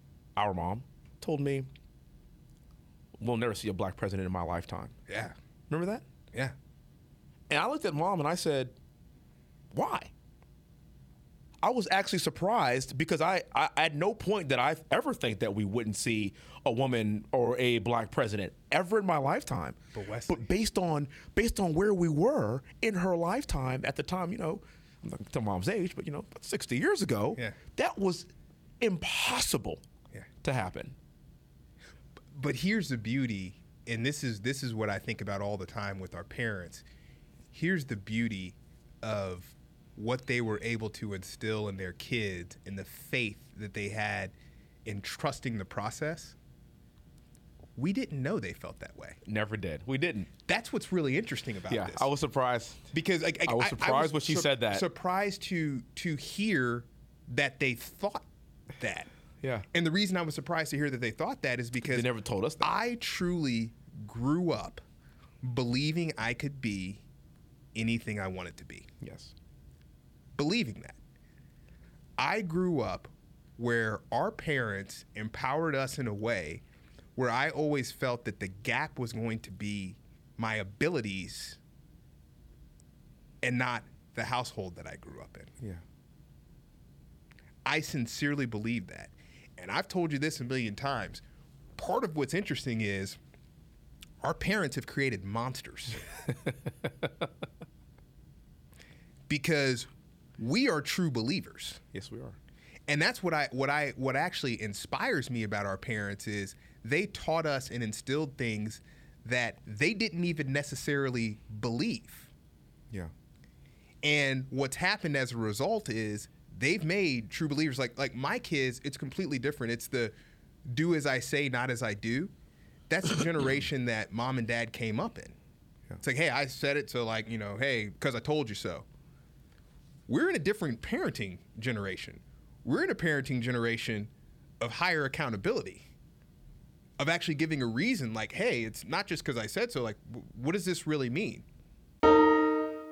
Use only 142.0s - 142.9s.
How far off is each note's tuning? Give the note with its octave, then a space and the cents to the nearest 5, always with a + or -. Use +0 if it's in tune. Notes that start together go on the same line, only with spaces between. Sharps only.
D#4 +0 A#4 -45